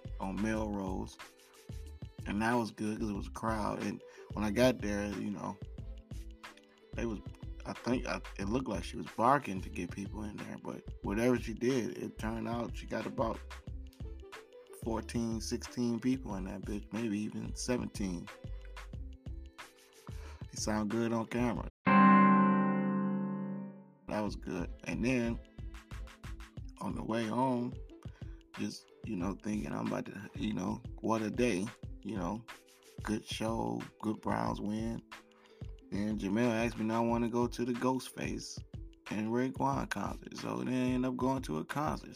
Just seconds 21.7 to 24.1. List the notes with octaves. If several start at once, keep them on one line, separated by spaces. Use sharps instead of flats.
D3 F#3 G3 C4 D4 C5